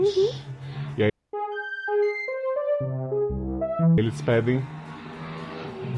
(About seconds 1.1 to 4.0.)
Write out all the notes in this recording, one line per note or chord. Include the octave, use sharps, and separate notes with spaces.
G#4
G6
G#4
C7
C5
D5
C3
G#4
C2
E5
E3